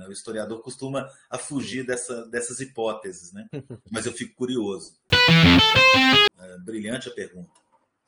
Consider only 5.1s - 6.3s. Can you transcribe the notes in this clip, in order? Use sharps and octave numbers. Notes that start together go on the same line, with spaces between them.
B4
E3
F2
A4
C5
C4
G#4